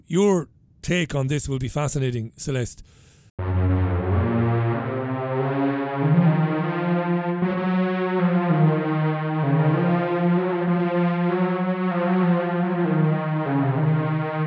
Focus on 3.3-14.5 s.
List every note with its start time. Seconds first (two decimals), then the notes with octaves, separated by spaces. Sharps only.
3.39 F#2
3.54 F#2
3.69 F#2
3.85 F2
4.00 F#2
4.11 G#2
4.17 A#2
4.72 C#3
4.78 C3
5.39 C#3
6.02 D#3
6.14 F3
6.26 D#3
6.64 F3
7.42 F#3
7.57 F#3
8.19 F3
8.50 D#3
9.43 C#3
9.59 D#3
9.74 F3
10.37 F#3
10.52 F3
10.68 F3
11.29 F#3
11.91 F3
12.07 F#3
12.23 F3
12.63 F#3
12.73 F3
12.85 D#3
13.46 C#3
13.62 C3
13.77 D#3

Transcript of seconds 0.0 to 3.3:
Your take on this will be fascinating, Celeste.